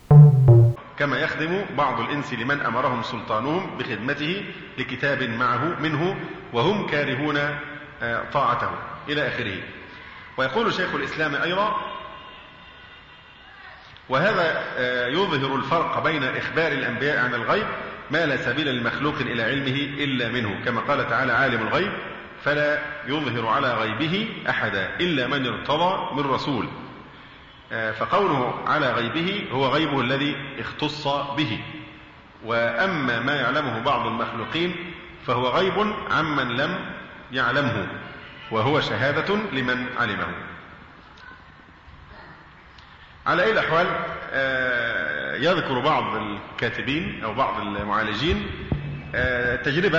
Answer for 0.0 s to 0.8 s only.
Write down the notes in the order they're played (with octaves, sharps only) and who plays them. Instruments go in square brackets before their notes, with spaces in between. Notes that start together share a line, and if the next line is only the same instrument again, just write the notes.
[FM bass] D3
C3
A#2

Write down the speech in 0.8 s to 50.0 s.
كما يخدم بعض الإنس لمن أمرهم سلطانهم بخدمته لكتاب معه منه وهم كارهون آه، طاعته إلى آخره. ويقول شيخ الإسلام أيضا وهذا آه، يظهر الفرق بين إخبار الأنبياء عن الغيب ما لا سبيل لمخلوق إلى علمه إلا منه كما قال تعالى عالم الغيب فلا يظهر على غيبه أحدا إلا من ارتضى من رسول. آه، فقوله على غيبه هو غيبه الذي اختص به. وأما ما يعلمه بعض المخلوقين فهو غيب عمن لم يعلمه وهو شهادة لمن علمه. على أي الأحوال آه، يذكر بعض الكاتبين أو بعض المعالجين تجربة